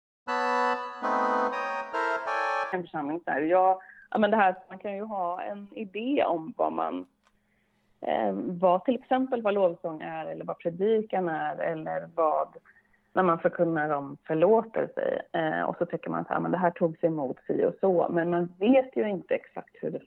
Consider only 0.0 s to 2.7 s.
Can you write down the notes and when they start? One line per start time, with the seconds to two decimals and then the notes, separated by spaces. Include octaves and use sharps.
0.28 B3 C#5 A5 B5 E6 F#6
1.02 A3 B3 C4 D#4 B4
1.52 C#5 G5 A#5 D#6
1.93 E4 A4 A#4 C5 E5 F6
2.27 A4 C#5 D5 G5 G#5